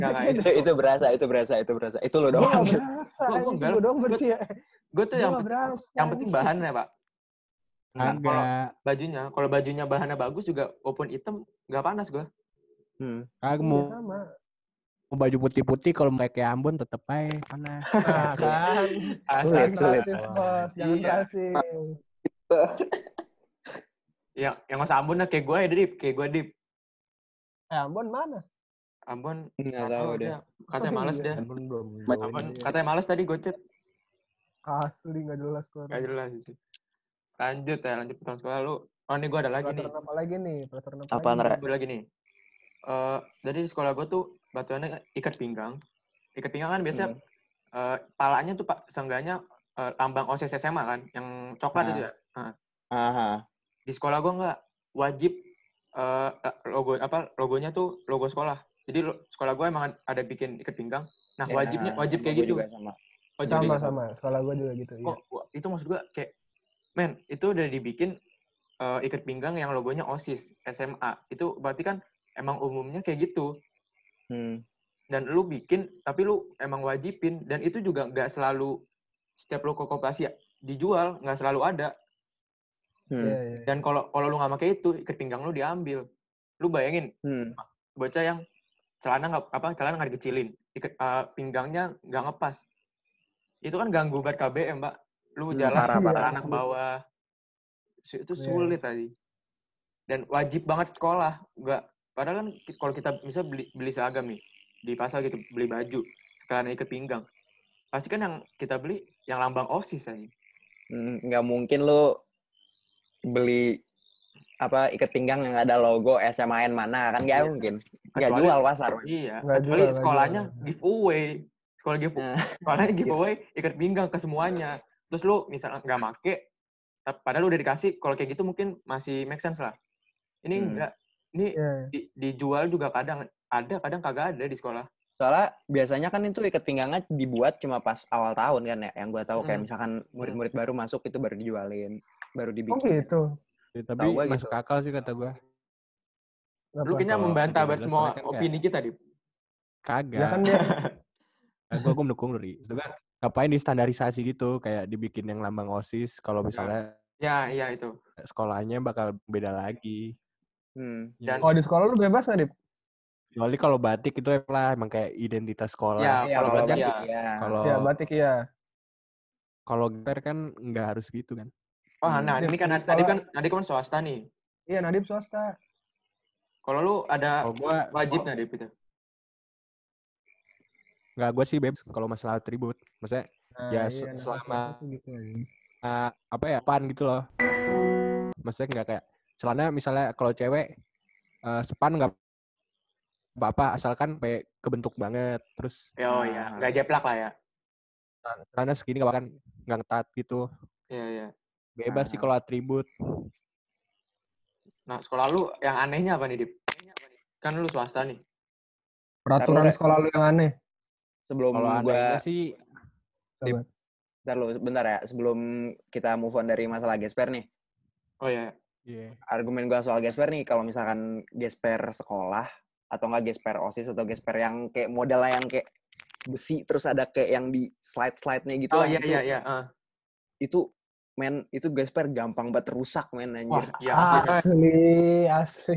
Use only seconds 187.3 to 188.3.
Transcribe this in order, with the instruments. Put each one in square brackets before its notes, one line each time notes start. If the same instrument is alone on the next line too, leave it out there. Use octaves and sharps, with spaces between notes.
[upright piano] B3 [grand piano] B6
[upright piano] F#3